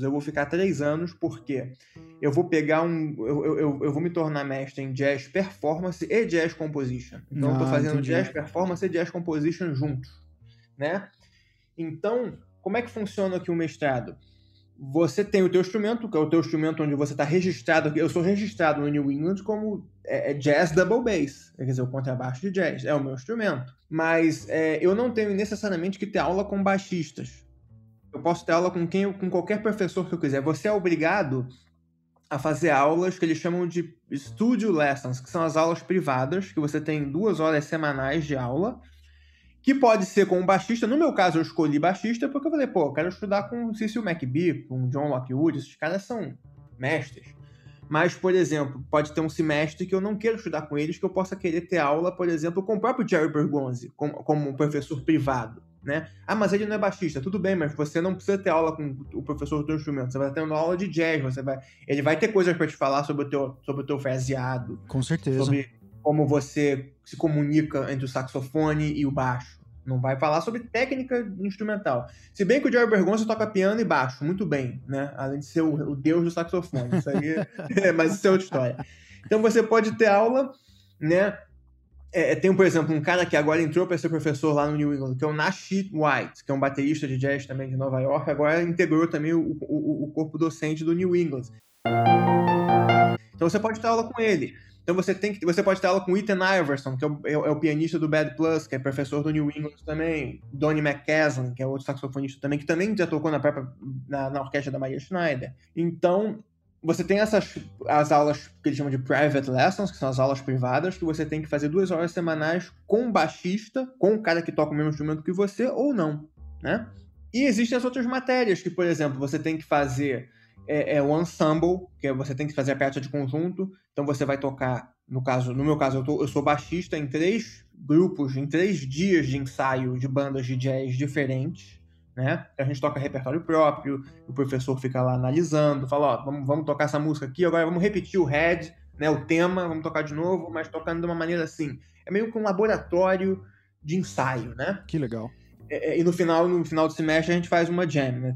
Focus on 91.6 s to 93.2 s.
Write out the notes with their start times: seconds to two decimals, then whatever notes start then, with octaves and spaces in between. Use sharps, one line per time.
91.85 A#2 F5
92.06 F3 G5
92.27 F3 A#5
92.47 F3 A5
92.68 A#2 G5
92.89 F3 F5